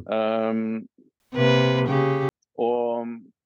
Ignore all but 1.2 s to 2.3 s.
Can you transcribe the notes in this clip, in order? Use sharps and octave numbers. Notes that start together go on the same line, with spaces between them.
C3 A#3 B4
C#3 G4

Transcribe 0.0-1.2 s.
Um,